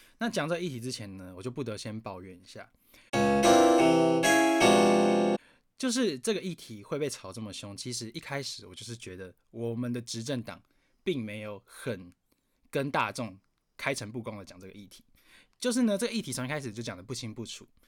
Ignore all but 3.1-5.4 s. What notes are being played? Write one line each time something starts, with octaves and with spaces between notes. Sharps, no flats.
C#2 C#4
A#3 C4 D4 E4 F4 B4
C3 E3
C#4 E4 G#4 E5 F5 G#5
C3 F3 G#3 B3 D4 F#4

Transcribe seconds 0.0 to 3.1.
那讲这议题之前呢，我就不得先抱怨一下。